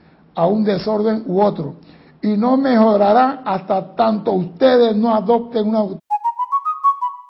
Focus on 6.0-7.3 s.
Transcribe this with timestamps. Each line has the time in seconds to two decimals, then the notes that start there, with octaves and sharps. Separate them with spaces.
6.11 G#5
6.24 A#5
6.38 B5
6.52 C#6
6.65 D#6
6.84 C#6
7.01 B5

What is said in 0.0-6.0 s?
a un desorden u otro. Y no mejorará hasta tanto ustedes no adopten una